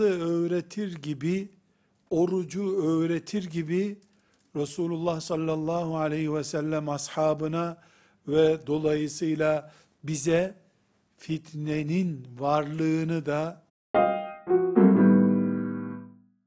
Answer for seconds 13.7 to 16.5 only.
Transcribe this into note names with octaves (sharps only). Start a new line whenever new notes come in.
D#5 F5 G5
F3 F#4
F#3 G3 A3 A#3 C4 F#4
A2 D#3 G3 B3